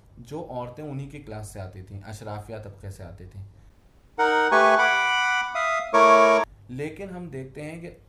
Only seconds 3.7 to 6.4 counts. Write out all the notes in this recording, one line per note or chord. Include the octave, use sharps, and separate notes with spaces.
D#4 A#4 F#5
A3 G4 B4 G#5 C#6
F#5 B5 D6
E5 F5 D#6
A3 E4 A#4 C#5 C#6 D6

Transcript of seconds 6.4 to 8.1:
लेकिन हम देखते हैं कि